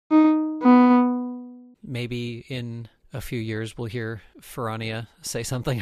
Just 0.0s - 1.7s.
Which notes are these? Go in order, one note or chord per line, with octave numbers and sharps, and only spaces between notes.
D#4
B3